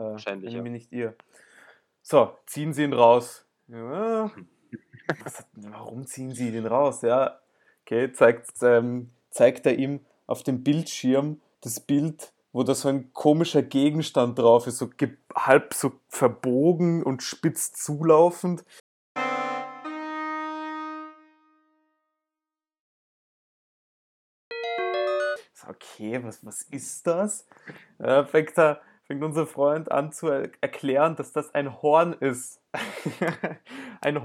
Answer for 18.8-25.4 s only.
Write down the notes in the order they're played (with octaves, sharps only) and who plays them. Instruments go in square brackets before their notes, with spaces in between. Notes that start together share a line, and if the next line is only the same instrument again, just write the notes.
[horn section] D3 B3 C4
D#4
[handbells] A#4
F5
F#4
D5
D#6
F#6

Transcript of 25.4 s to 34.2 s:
Ich so, okay, was, was ist das? Ja, fängt, er, fängt unser Freund an zu er erklären, dass das ein Horn ist. ein